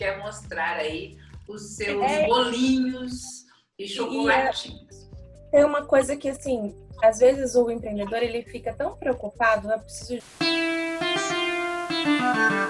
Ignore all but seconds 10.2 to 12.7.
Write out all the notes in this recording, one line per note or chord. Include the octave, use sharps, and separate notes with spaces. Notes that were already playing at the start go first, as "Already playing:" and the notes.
E4
F4
G4
F4
E4
D4
B3
A3
G3